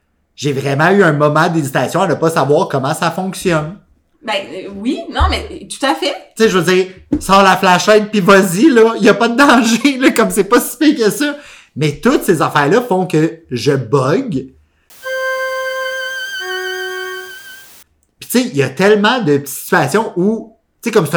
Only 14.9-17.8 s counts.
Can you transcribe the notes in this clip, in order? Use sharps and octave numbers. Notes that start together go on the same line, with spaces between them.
C5 G6
F#4